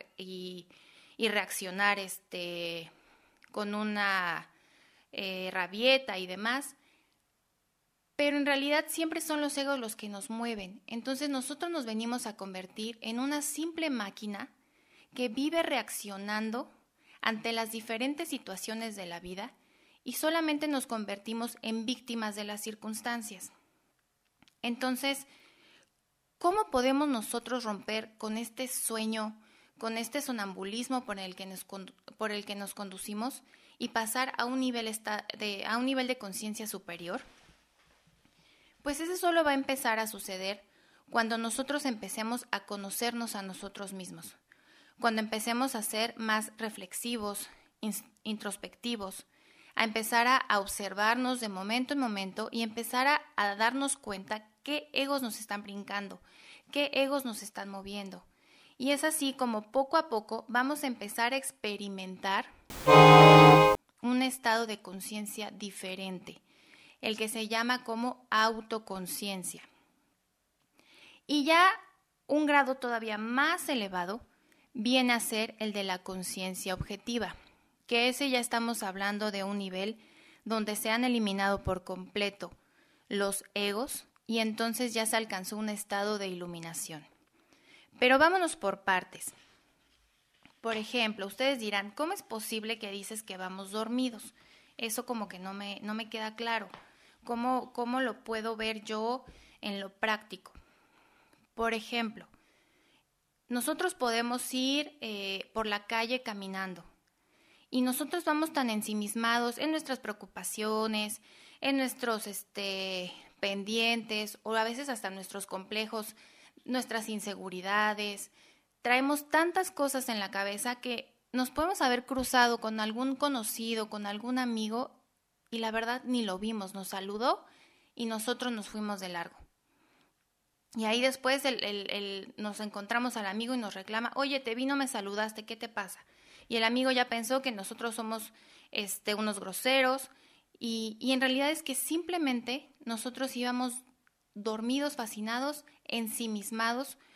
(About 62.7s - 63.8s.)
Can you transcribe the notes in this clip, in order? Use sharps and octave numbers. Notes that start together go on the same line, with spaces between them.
D3 D#3 D#4 G#4 C5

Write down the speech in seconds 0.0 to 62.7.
y, y, reaccionar este con una eh, rabieta y demás pero en realidad siempre son los egos los que nos mueven. Entonces nosotros nos venimos a convertir en una simple máquina que vive reaccionando ante las diferentes situaciones de la vida y solamente nos convertimos en víctimas de las circunstancias. Entonces, ¿cómo podemos nosotros romper con este sueño, con este sonambulismo por el que nos, por el que nos conducimos y pasar a un nivel de, a un nivel de conciencia superior? Pues eso solo va a empezar a suceder cuando nosotros empecemos a conocernos a nosotros mismos, cuando empecemos a ser más reflexivos, introspectivos, a empezar a, observarnos de momento en momento y empezar a, a darnos cuenta qué egos nos están brincando, qué egos nos están moviendo. Y es así como poco a poco vamos a empezar a experimentar